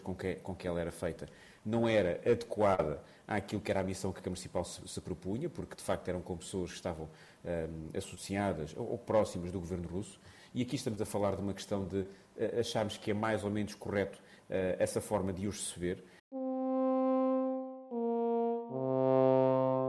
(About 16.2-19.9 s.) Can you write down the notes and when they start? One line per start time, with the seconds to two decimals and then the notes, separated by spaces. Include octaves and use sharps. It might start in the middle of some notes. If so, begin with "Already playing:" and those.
16.34 C4
17.92 A#3
18.71 C3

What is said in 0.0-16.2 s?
com que, com que ela era feita não era adequada àquilo que era a missão que a Câmara Municipal se, se propunha, porque de facto eram com pessoas que estavam um, associadas ou, ou próximas do governo russo. E aqui estamos a falar de uma questão de uh, acharmos que é mais ou menos correto uh, essa forma de os receber